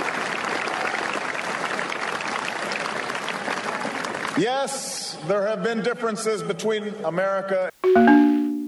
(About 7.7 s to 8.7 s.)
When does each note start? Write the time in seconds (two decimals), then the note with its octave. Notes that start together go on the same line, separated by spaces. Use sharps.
7.84 F#4
7.96 A#3
8.07 D4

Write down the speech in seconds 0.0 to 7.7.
Yes, there have been differences between America